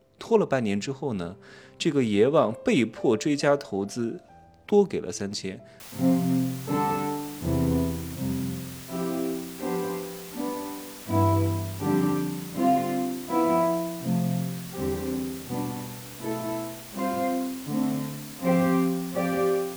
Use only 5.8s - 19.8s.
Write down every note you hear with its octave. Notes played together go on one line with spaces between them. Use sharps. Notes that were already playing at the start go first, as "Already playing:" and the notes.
C3 F3 C4
D3 G3 D4 A4
E2 C3 E3 B3
F2 C3 G3
F3 C4 E4 G4
F3 B3 D4 G4 C5
G3 B3 D4
G2 E3 B3 E4
F2 D3 G3 D4 G4
D3 G3 C4 F4
F3 B3 E4
C3 F3 A3
E2 D3 G3 C4 G4
B2 G3 B3 D4
B2 A3 E4 A4
G3 C4 F4 C5
D3 A3 C4
F3 C4 G4 C5
F3 C4 G4 D5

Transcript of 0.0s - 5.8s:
拖了半年之后呢，这个阎王被迫追加投资，多给了三千，